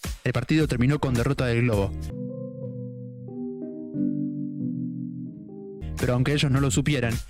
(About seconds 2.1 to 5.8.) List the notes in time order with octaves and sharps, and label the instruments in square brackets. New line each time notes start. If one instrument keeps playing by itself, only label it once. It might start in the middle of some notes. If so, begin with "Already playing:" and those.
Already playing: [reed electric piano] C3 D#3 G3 B3 B4
C5
B2 G3 B3 B4
D#3 B3 G4
D#4
D3 G3 B3 D4
C3 F3 B3
D#3 G#3 C4 D#4
G4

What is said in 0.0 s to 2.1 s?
El partido terminó con derrota del Globo,